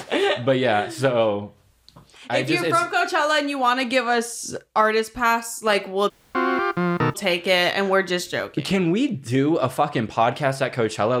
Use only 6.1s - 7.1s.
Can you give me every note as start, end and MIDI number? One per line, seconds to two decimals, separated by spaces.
6.35 6.58 60
6.35 6.58 65
6.35 6.58 66
6.59 6.71 65
6.59 6.71 67
6.77 6.97 53
7.00 7.10 47
7.00 7.10 51
7.00 7.10 69
7.00 7.10 70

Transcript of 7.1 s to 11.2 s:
take it, and we're just joking. can we do a fucking podcast at Coachella?